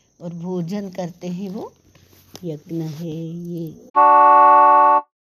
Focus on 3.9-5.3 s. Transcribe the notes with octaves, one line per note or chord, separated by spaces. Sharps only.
D4 F#4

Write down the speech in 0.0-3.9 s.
और भोजन करते हैं वो यज्ञ है, ये